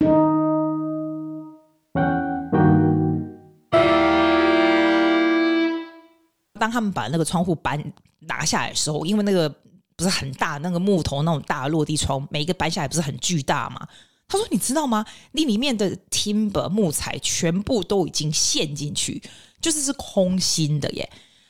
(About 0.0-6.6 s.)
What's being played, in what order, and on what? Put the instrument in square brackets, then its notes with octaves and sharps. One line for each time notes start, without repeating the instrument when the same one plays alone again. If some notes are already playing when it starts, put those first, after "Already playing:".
[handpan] D#4
[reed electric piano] E2 C#4 F#5 G5
G2 D#3 A#3 D#4 F#4 G5
[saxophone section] G3 A#3 [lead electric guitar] E4 F#5 [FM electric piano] F4 E5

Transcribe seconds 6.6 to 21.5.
当他们把那个窗户搬拿下来的时候，因为那个不是很大那个木头那种大的落地窗，每一个搬下来不是很巨大嘛？他说，你知道吗？那里面的 timber 木材全部都已经陷进去，就是是空心的耶。